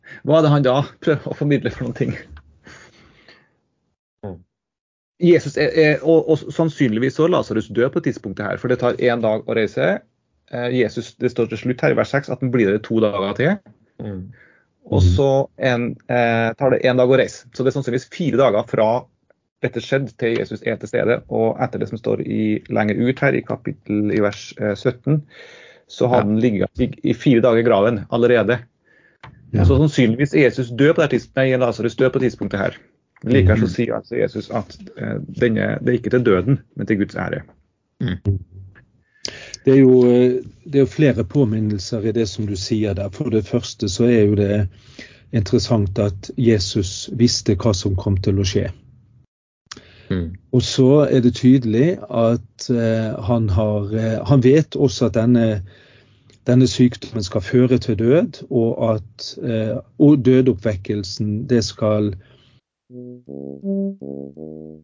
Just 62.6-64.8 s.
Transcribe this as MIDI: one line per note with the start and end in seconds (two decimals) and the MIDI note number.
62.91 63.14 47
63.28 63.54 37
63.64 63.88 55
64.01 64.26 37
64.36 64.76 39